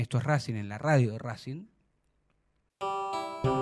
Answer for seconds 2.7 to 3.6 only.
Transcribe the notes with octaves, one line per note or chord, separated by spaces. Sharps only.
G3
E4
C3 G3